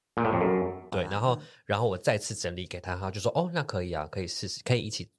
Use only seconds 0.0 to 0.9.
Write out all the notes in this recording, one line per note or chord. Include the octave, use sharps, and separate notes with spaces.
A#2
A2
F2
F#2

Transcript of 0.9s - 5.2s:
对，然后然后我再次整理给他，他就说哦，那可以啊，可以试试，可以一起。